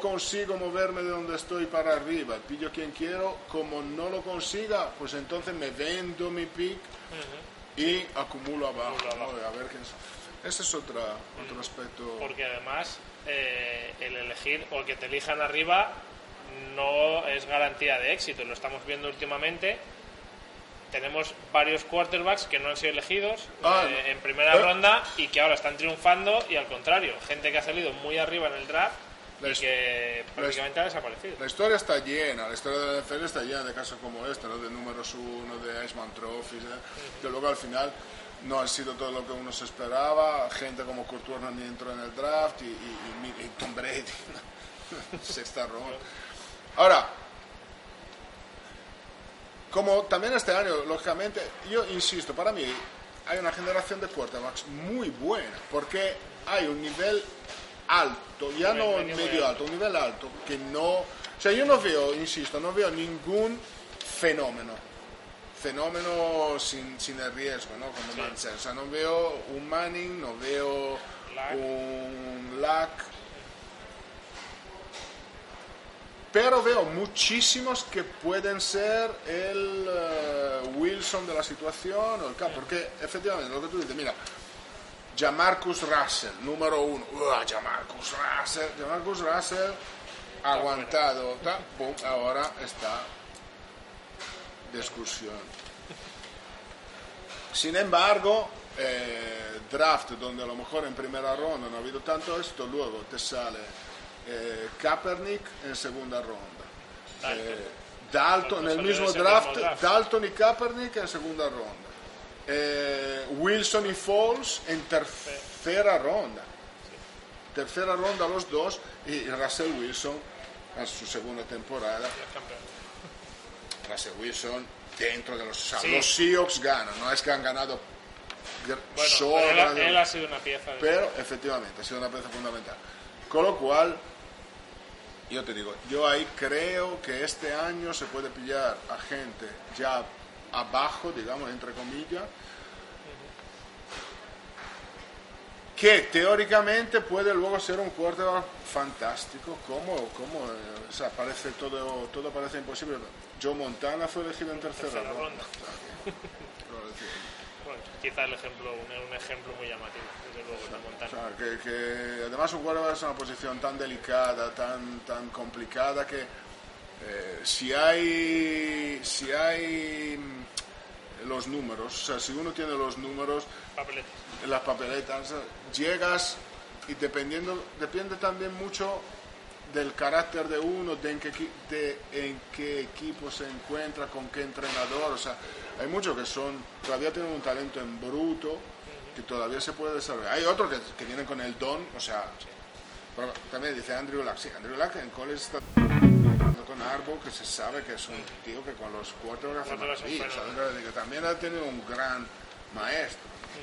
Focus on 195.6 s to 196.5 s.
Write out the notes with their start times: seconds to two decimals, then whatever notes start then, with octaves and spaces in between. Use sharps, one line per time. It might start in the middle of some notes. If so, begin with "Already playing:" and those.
195.77 F1 A#3
195.89 G#2 D3
196.02 B2 F#3 A3 C#4
196.23 A2 C3 E3 A3
196.39 D1 G1 E2